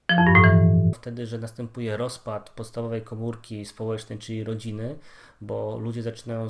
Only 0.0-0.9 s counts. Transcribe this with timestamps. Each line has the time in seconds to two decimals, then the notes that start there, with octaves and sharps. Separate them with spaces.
0.09 F3
0.18 F2
0.27 G2
0.35 A2
0.44 E3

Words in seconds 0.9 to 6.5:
wtedy, że następuje rozpad podstawowej komórki społecznej, czyli rodziny, bo ludzie zaczynają